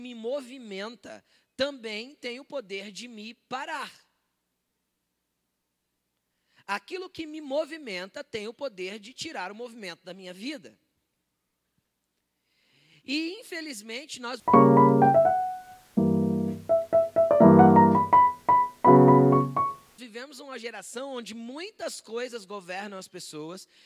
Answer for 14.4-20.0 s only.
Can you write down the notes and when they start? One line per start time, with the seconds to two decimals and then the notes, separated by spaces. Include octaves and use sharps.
14.48 B5
14.53 C#3 G3 A#3 C#6
14.77 B5
15.02 G5
15.14 E5
15.25 F#5
15.97 G2 E3 A#3
16.69 E5
16.93 E5
17.16 E5
17.31 D5
17.40 G2 E3 A#3 E5
17.59 F#5
17.76 A#5
17.95 B5
18.13 B5
18.49 B5
18.84 C#3 F#3 B3 B5
19.08 B5
19.32 C#6
19.56 C#6